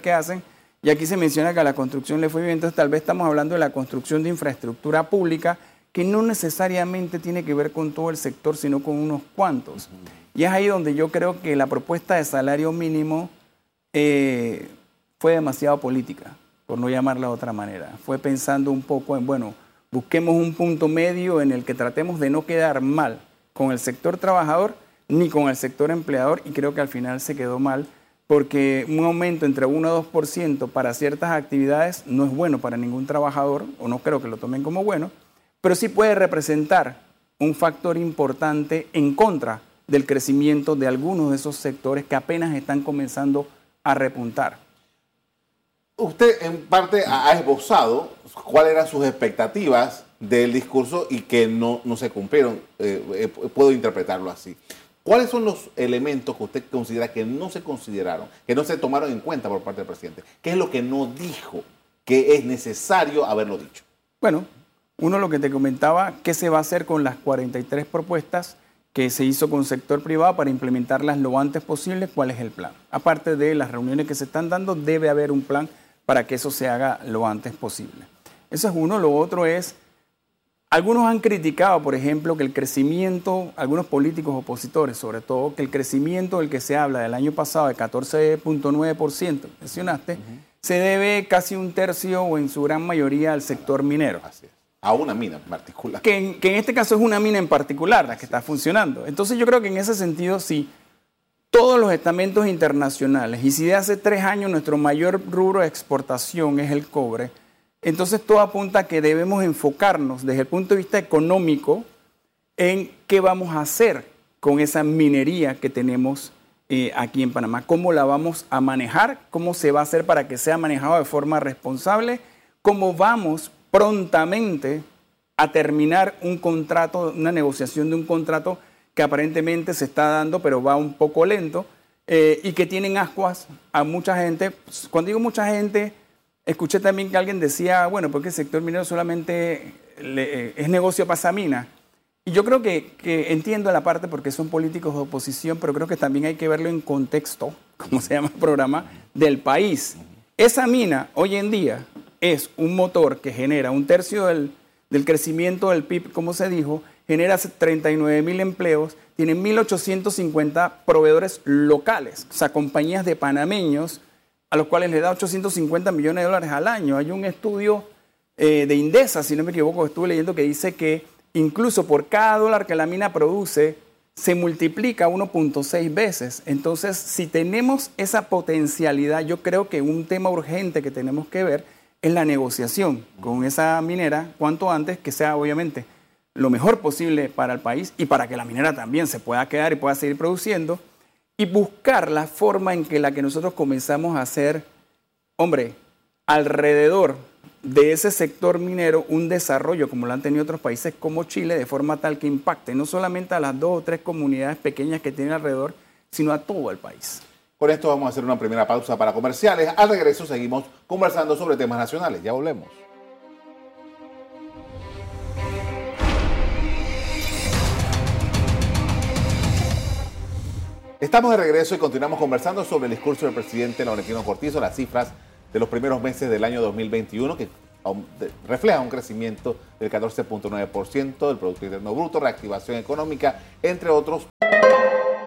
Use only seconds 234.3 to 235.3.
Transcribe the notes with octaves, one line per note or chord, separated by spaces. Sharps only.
E5
D#5
C5
A5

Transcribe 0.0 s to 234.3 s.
qué hacen y aquí se menciona que a la construcción le fue bien, entonces tal vez estamos hablando de la construcción de infraestructura pública que no necesariamente tiene que ver con todo el sector, sino con unos cuantos. Y es ahí donde yo creo que la propuesta de salario mínimo eh, fue demasiado política, por no llamarla de otra manera. Fue pensando un poco en, bueno, busquemos un punto medio en el que tratemos de no quedar mal con el sector trabajador ni con el sector empleador y creo que al final se quedó mal porque un aumento entre 1 o 2% para ciertas actividades no es bueno para ningún trabajador, o no creo que lo tomen como bueno, pero sí puede representar un factor importante en contra del crecimiento de algunos de esos sectores que apenas están comenzando a repuntar. Usted en parte ha esbozado cuáles eran sus expectativas del discurso y que no, se cumplieron. Eh, eh, puedo interpretarlo así. ¿Cuáles son los elementos que usted considera que no se consideraron, que no se tomaron en cuenta por parte del presidente? ¿Qué es lo que no dijo que es necesario haberlo dicho? Bueno, uno lo que te comentaba, ¿qué se va a hacer con las 43 propuestas que se hizo con sector privado para implementarlas lo antes posible? ¿Cuál es el plan? Aparte de las reuniones que se están dando, debe haber un plan para que eso se haga lo antes posible. Eso es uno. Lo otro es algunos han criticado, por ejemplo, que el crecimiento, algunos políticos opositores sobre todo, que el crecimiento del que se habla del año pasado de 14.9%, mencionaste, se debe casi un tercio o en su gran mayoría al sector minero. Así es. A una mina en particular. Que en, que en este caso es una mina en particular la que está funcionando. Entonces yo creo que en ese sentido sí, todos los estamentos internacionales, y si de hace tres años nuestro mayor rubro de exportación es el cobre, entonces todo apunta a que debemos enfocarnos desde el punto de vista económico en qué vamos a hacer con esa minería que tenemos eh, aquí en Panamá, cómo la vamos a manejar, cómo se va a hacer para que sea manejado de forma responsable, cómo vamos prontamente a terminar un contrato, una negociación de un contrato que aparentemente se está dando, pero va un poco lento, eh, y que tienen ascuas a mucha gente. Cuando digo mucha gente, Escuché también que alguien decía, bueno, porque el sector minero solamente eh, es negocio para Samina. Y yo creo que, entiendo la parte porque son políticos de oposición, pero creo que también hay que verlo en contexto, como se llama el programa, del país. Esa mina hoy en día es un motor que genera un tercio del, del crecimiento del PIB, como se dijo, genera 39 mil empleos, tiene 1.850 proveedores locales, o sea, compañías de panameños los cuales le da 850 millones de dólares al año. Hay un estudio eh, de Indesa, si no me equivoco, estuve leyendo que dice que incluso por cada dólar que la mina produce, se multiplica 1.6 veces. Entonces, si tenemos esa potencialidad, yo creo que un tema urgente que tenemos que ver es la negociación con esa minera cuanto antes, que sea obviamente lo mejor posible para el país y para que la minera también se pueda quedar y pueda seguir produciendo y buscar la forma en que la que nosotros comenzamos a hacer, hombre, alrededor de ese sector minero un desarrollo como lo han tenido otros países como Chile de forma tal que impacte no solamente a las dos o tres comunidades pequeñas que tienen alrededor, sino a todo el país. Con esto vamos a hacer una primera pausa para comerciales. Al regreso seguimos conversando sobre temas nacionales. Ya volvemos. Estamos de regreso y continuamos conversando sobre el discurso del presidente Laurentino Cortizo, las cifras de los primeros meses del año 2021 que refleja un crecimiento del 14.9% del Producto Interno Bruto, reactivación económica, entre otros